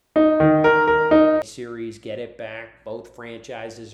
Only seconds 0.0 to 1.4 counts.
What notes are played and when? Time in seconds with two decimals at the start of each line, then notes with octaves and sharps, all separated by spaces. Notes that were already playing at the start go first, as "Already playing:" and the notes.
0.16 D#4
0.40 D#3
0.64 A#4
0.87 A#4
1.11 D#4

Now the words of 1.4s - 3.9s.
Series, get it back. Both franchises